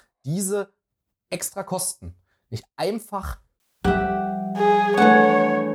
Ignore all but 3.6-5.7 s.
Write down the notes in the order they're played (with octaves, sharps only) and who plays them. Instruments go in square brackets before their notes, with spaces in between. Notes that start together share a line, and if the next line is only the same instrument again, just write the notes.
[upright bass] F3 G3 [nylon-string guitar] G4 E5 [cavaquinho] F#5
[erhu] G#4
[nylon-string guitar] E3 A3 D4 [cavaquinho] G#4 F#5 [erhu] C#5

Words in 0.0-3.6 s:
diese extra Kosten nicht einfach